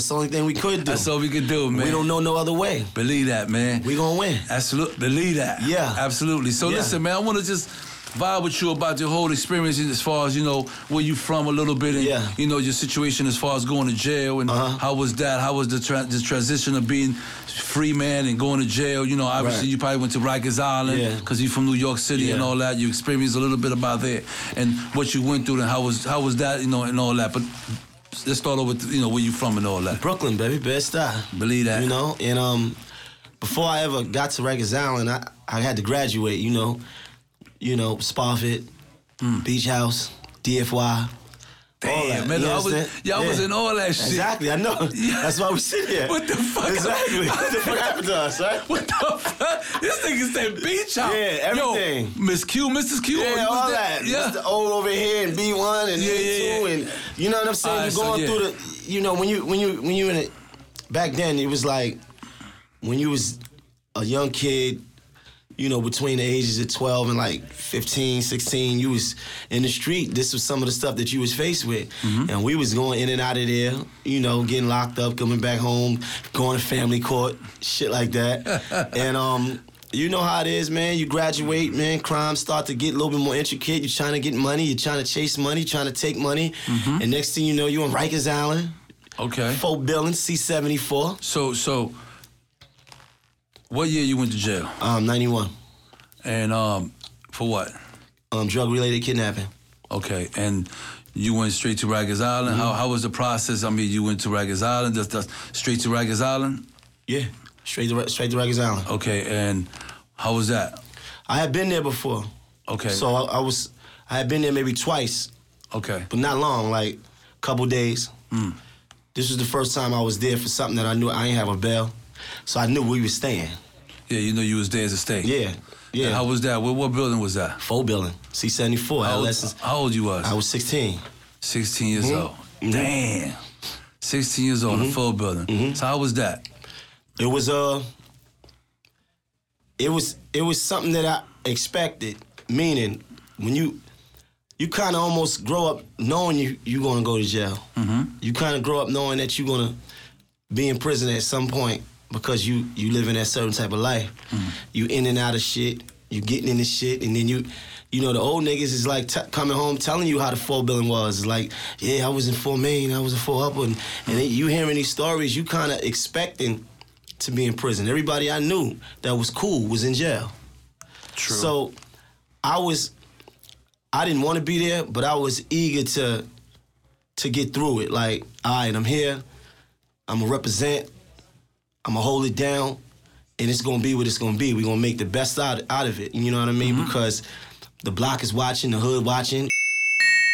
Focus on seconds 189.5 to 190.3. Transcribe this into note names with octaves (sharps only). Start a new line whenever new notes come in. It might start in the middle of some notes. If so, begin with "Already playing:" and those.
Already playing: C#7 E7
A#6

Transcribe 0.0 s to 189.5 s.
It's the only thing we could do. That's all we can do, man. we don't know no other way. Believe that, man. We gonna win. Absolutely. Believe that. Yeah. Absolutely. So Yeah. listen, man, I want to just vibe with you about your whole experience as far as, you know, where you from a little bit and, Yeah. you know, your situation as far as going to jail and Uh-huh. how was that? How was the, tra- the transition of being free man and going to jail? You know, obviously Right. you probably went to Rikers Island Yeah. because you're from New York City and all that. You experienced a little bit about that and what you went through and how was how was that, you know, and all that. But let's start off with, you know, where you from and all that. Brooklyn, baby, best style. Believe that. You know, and um, before I ever got to Rikers Island, I, I had to graduate. You know, you know, Spofford, Hmm. Beach House, DFY. Damn, that, man, I was, y'all was in all that shit. Exactly, I know. Yeah. That's why we sit here. What the fuck? Exactly. what the fuck happened to us, right? What the fuck? This nigga said beach house. Yeah, everything. Yo, Miss Q, Mrs. Q. Yeah, all there? that. Yeah. Mr. O over here and B one and Yeah, A yeah, two yeah. and you know what I'm saying. Right, You're going so, through the, you know, when you when you when you in it. Back then, it was like when you was a young kid. You know, between the ages of 12 and like 15, 16, you was in the street. This was some of the stuff that you was faced with. Mm-hmm. And we was going in and out of there, you know, getting locked up, coming back home, going to family court, shit like that. and um, you know how it is, man. You graduate, man. Crime start to get a little bit more intricate. You're trying to get money. You're trying to chase money. Trying to take money. Mm-hmm. And next thing you know, you on Rikers Island, Okay. Fort Billings, C74, So, so, what year you went to jail? um, 91. And um, for what? Um, drug related kidnapping. Okay, and you went straight to Rikers Island. How how was the process? I mean, you went to Rikers Island, just, just straight to Rikers Island. Yeah, straight to straight to Rikers Island. Okay, and how was that? I had been there before, Okay. so I, I was I had been there maybe twice, okay. but not long, like a couple days. Hmm. This was the first time I was there for something that I knew I ain't have a bail, so I knew we was staying. Yeah, you know you was there as a state. Yeah, yeah. And how was that? What, what building was that? Full building, C74, How old, adolescents. how old you was? I was 16. 16 years Mhm. old. Mhm. Damn. 16 years old, in a full building. Mhm. So how was that? It was uh it was it was something that I expected. Meaning, when you you kind of almost grow up knowing you you gonna go to jail. Mm-hmm. You kind of grow up knowing that you're gonna be in prison at some point because you you live in that certain type of life. Mm. You in and out of shit. You getting in into shit, and then you, you know, the old niggas is like t- coming home telling you how the four billing was. It's like, yeah, I was in four main, I was in four upper, and, and then you hearing these stories, you kind of expecting to be in prison. Everybody I knew that was cool was in jail. True. So I was I didn't want to be there, but I was eager to to get through it. Like, all right, I'm here. I'm gonna represent. I'm gonna hold it down, and it's gonna be what it's gonna be. We're gonna make the best out out of it. You know what I mean? Mm-hmm. Because the block is watching, the hood watching.